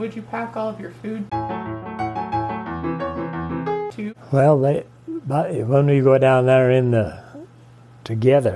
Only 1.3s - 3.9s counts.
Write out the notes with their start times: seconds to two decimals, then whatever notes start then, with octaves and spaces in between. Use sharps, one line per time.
1.32 A2 G#5
1.49 F#3 A3
1.66 A2
1.82 F#3 A3
1.99 A2 F#5
2.15 F#3 A3 G#5
2.32 A2 G#5
2.49 F#3 A3
2.66 E2
2.82 C3 E3 C4
2.99 E2 C#5
3.16 C3 E3 C4
3.33 E2
3.49 C3 E3 C4
3.66 G#4